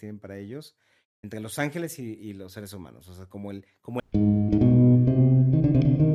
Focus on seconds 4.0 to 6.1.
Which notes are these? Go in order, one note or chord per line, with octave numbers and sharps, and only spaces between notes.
G#2
G#2
B2
C3
D#3
D3
C3
D3
D#3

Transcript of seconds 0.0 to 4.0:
tienen para ellos, entre los ángeles y, los seres humanos, o sea, como el, como